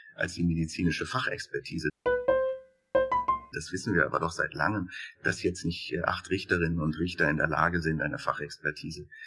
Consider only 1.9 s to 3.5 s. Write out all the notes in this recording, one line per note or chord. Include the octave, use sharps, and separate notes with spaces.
B4
C5
C5
B5
C6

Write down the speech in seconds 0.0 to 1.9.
als die medizinische Fachexpertise.